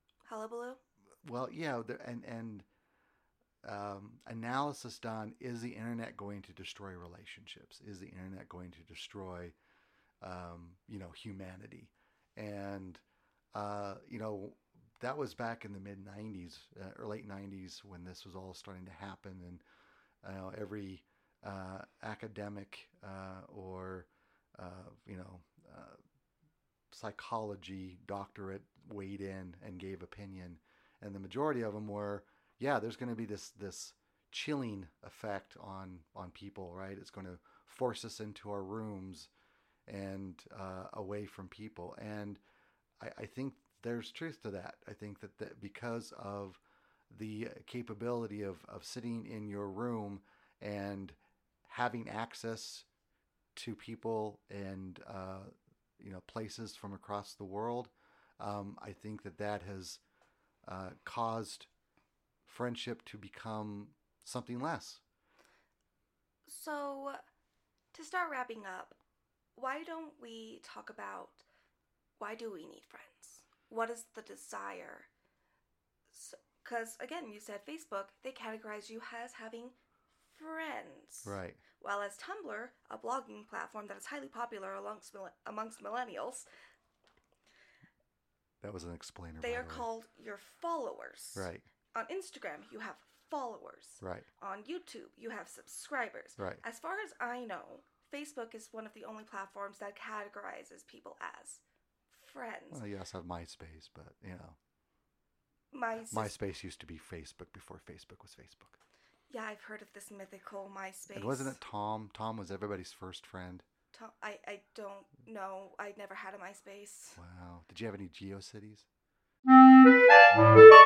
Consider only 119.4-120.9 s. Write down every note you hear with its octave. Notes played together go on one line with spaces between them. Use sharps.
C4
B4
D5 F5 G#5 A5
A2 G3
A4
D5 D#5 A5 C#6